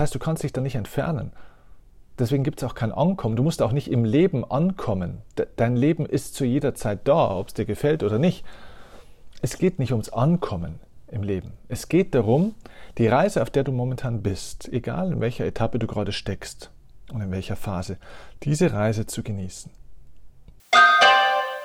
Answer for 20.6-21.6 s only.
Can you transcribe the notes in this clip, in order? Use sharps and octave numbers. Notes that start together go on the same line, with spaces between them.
F5 D#6 F#6 G6
C5 D5 G5